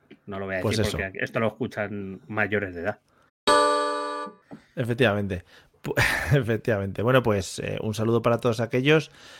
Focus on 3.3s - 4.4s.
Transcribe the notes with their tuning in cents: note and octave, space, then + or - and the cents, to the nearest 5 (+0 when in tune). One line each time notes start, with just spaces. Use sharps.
D4 +0 G#4 +45 B4 +0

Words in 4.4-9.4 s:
Efectivamente. Efectivamente. Bueno, pues eh, un saludo para todos aquellos.